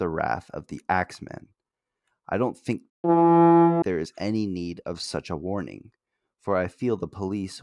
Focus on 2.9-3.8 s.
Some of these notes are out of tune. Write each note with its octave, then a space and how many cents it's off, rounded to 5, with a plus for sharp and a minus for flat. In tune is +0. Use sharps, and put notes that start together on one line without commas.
E3 +40